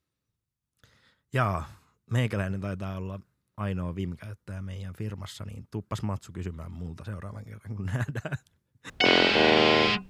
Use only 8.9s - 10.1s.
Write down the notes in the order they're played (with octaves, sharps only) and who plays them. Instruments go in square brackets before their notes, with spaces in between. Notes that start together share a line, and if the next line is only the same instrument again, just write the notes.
[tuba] F1 [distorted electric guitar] G#3 F#5
[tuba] D#2